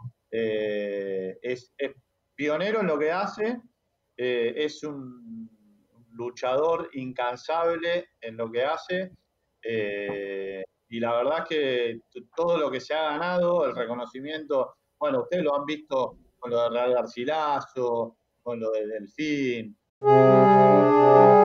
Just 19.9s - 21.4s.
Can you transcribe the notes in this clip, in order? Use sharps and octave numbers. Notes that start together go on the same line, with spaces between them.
C3 G#4
G3
C3
D4
C3
G3